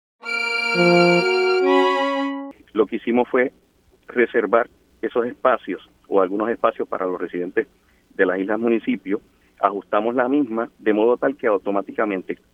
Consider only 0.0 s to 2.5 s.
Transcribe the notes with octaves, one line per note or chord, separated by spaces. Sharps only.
A#3 F6 D7
F3
F#4
C#4 B5